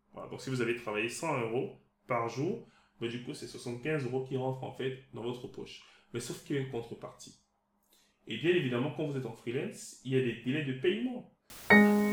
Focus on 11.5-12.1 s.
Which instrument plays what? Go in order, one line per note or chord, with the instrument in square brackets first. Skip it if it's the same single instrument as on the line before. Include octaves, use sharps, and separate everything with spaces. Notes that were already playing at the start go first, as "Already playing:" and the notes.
[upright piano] G#3 A#6 C#7